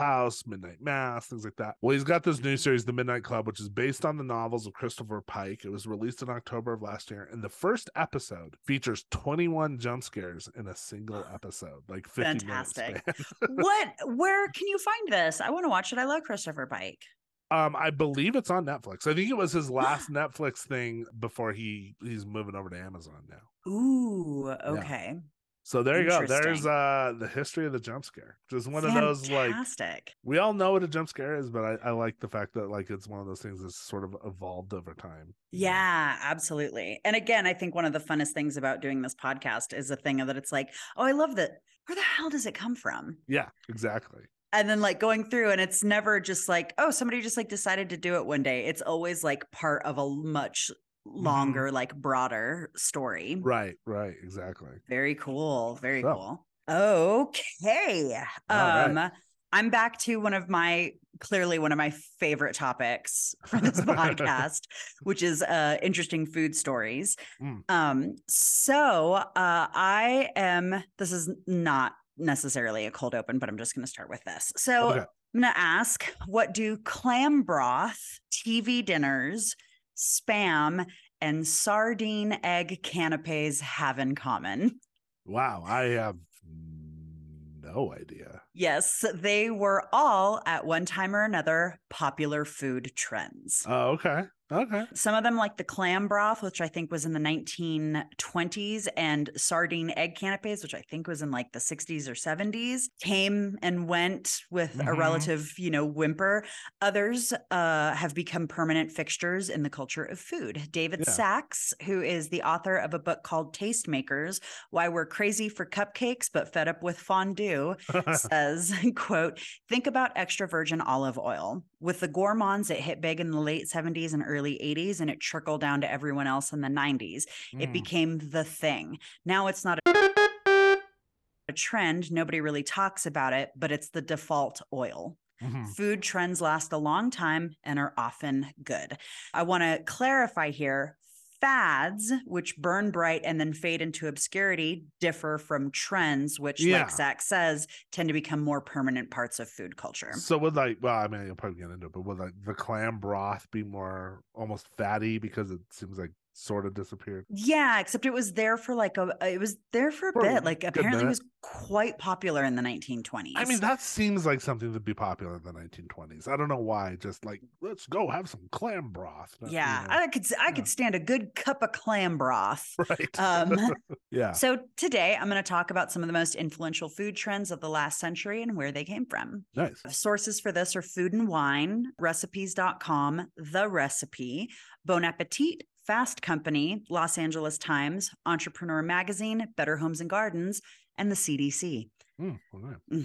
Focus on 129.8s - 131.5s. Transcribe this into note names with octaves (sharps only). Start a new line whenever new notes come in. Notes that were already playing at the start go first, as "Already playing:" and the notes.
F4
G#4
G4
G#4
G4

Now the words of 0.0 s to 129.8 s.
House, Midnight Mass, things like that. Well, he's got this new series, The Midnight Club, which is based on the novels of Christopher Pike. It was released in October of last year, and the first episode features 21 jump scares in a single episode, like 50 Fantastic. what where can you find this? I want to watch it. I love Christopher Pike. Um, I believe it's on Netflix. I think it was his last Netflix thing before he he's moving over to Amazon now. Ooh, okay. So there you go. There's uh the history of the jump scare. Just one of those like we all know what a jump scare is, but I, I like the fact that like it's one of those things that's sort of evolved over time. Yeah, absolutely. And again, I think one of the funnest things about doing this podcast is the thing that it's like, oh, I love that. Where the hell does it come from? Yeah, exactly. And then like going through, and it's never just like, oh, somebody just like decided to do it one day. It's always like part of a much longer, like broader story. Right, right, exactly. Very cool. Very So. cool. Okay. All Um right. I'm back to one of my clearly one of my favorite topics for this podcast, which is uh interesting food stories. Mm. Um so uh I am this is not necessarily a cold open, but I'm just going to start with this. So Okay. I'm going to ask what do clam broth, TV dinners, spam, and sardine egg canapes have in common? Wow, I have no idea. Yes, they were all at one time or another popular food trends. Oh, okay. Okay. Some of them, like the clam broth, which I think was in the 1920s, and sardine egg canapes, which I think was in like the 60s or 70s, came and went with a Mhm. relative, you know, whimper. Others uh, have become permanent fixtures in the culture of food. David Yeah. Sax, who is the author of a book called Tastemakers Why We're Crazy for Cupcakes But Fed Up with Fondue, says, quote, think about extra virgin olive oil. With the gourmands, it hit big in the late 70s and early 80s, and it trickled down to everyone else in the 90s. It Mm. became the thing. Now it's not